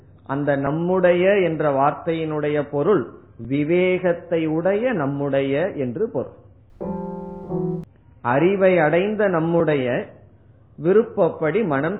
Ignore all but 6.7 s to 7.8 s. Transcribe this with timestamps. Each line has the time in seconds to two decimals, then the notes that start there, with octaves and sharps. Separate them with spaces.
6.81 F3 G3
7.43 F3
7.49 E3 F#3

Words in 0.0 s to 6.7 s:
அந்த நம்முடைய என்ற வார்த்தையினுடைய பொருள் விவேகத்தை உடைய நம்முடைய என்று பொருள்.